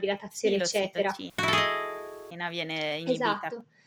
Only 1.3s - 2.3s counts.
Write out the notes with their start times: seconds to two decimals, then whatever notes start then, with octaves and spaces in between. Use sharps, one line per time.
1.38 F#4
1.43 E4
1.48 A4
1.53 G#4
1.58 D#5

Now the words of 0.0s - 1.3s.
dilatazione, sì, eccetera.